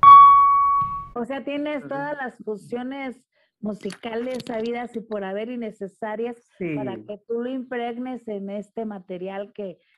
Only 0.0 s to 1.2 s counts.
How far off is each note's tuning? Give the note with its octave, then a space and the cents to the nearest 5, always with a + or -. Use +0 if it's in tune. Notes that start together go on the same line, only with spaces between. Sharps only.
C#6 +20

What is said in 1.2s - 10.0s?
O sea, tienes todas las fusiones musicales sabidas y por haber innecesarias para que tú lo impregnes en este material que,